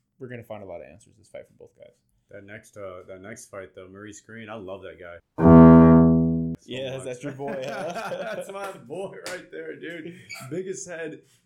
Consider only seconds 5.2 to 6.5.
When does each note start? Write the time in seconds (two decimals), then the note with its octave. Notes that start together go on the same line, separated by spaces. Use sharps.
5.40 E2